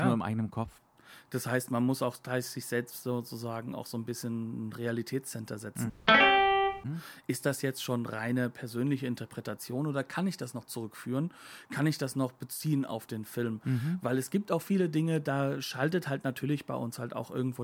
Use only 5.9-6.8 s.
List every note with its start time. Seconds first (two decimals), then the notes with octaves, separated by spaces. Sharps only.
6.08 A3
6.14 C#4
6.20 G4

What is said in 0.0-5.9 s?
nur im eigenen Kopf. Das heißt, man muss auch sich selbst sozusagen auch so ein bisschen ein Realitätscenter setzen.